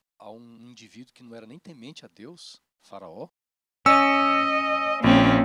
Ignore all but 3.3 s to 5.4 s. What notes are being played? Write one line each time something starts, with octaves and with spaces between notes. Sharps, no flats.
C#4 D#5 E6
A#1 A#3 C4 C#4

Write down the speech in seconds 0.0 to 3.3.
a um indivíduo que não era nem temente a Deus, Faraó,